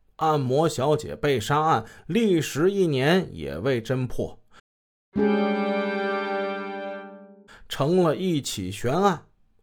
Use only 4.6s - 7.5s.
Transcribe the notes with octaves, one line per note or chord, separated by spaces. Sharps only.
G3 G#3 C#4 D4 G#4 G5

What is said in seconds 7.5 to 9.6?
成了一起悬案。